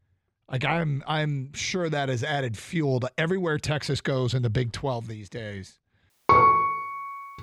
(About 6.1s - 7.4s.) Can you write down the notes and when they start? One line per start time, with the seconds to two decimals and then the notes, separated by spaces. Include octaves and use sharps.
6.29 C#6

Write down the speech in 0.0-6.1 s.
Like I'm I'm sure that has added fuel to everywhere Texas goes in the Big 12 these days.